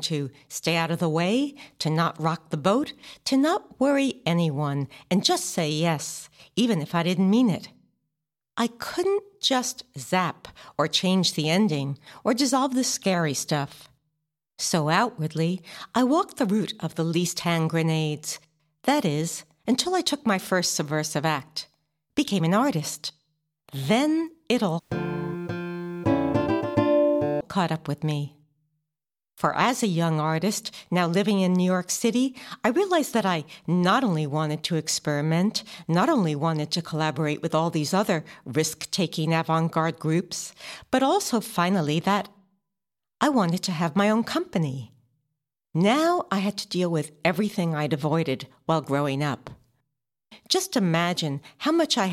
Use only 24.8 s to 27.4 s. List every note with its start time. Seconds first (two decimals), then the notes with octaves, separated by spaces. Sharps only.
24.91 D2 D3 F3
25.49 F3
26.06 F2 D3 C#4 E4
26.34 D4 F4
26.48 E4 G4
26.63 D4 F4
26.77 D4 F4
27.21 D3